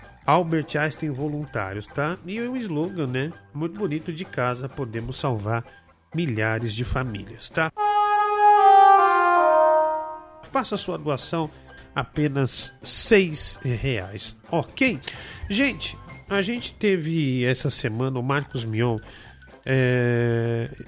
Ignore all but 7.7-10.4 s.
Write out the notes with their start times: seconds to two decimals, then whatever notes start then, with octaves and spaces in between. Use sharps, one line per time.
7.78 G#4
8.19 G#4
8.58 G4
8.98 F4
9.37 D#4